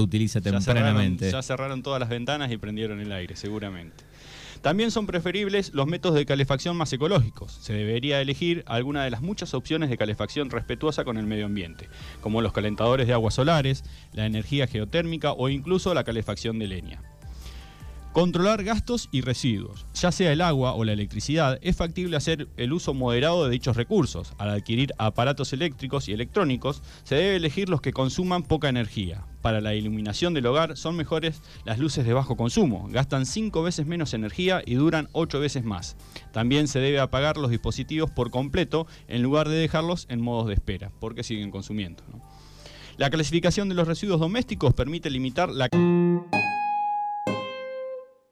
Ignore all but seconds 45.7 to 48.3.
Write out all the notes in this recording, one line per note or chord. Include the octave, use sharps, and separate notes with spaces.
F3
G#5
C5